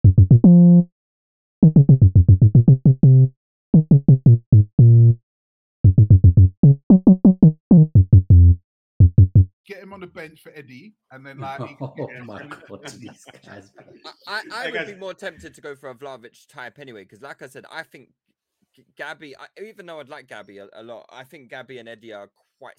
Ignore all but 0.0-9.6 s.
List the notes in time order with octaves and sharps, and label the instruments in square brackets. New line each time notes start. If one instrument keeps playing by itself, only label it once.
[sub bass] F#2
F#2
A#2
F3
D#3
C#3
C3
F#2
F2
F#2
G#2
A#2
C3
C3
C3
D#3
C#3
C3
A#2
G#2
A#2
F#2
G#2
F#2
F2
F#2
C#3
F#3
F#3
F#3
D#3
F3
D#3
F#2
F#2
F2
F2
F#2
F#2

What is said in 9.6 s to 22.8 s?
get him on the bench for Eddie, and then like he Oh get- my god, these guys. I, I, I Hey, would guys. be more tempted to go for a Vlahovic type anyway, because like I said, I think Gabby, I, even though I'd like Gabby a, a lot, I think Gabby and Eddie are quite